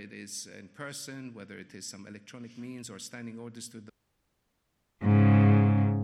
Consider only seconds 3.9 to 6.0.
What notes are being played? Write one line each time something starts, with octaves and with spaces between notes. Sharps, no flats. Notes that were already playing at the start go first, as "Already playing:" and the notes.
G#2 C#3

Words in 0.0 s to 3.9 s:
it is in person, whether it is some electronic means or standing orders to the